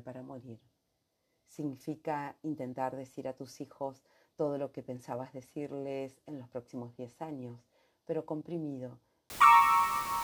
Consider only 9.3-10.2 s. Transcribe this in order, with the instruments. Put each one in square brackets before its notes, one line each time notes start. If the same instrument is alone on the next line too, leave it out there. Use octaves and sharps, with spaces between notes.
[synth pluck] A#5 C#6 D6 E6